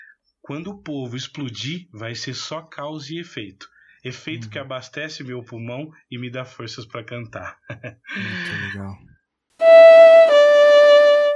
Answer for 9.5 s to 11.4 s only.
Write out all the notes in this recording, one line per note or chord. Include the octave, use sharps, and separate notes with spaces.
E5
D5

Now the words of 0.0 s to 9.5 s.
Quando o povo explodir, vai ser só causa e efeito efeito uhum. que abastece meu pulmão e me dá forças para cantar. Muito legal.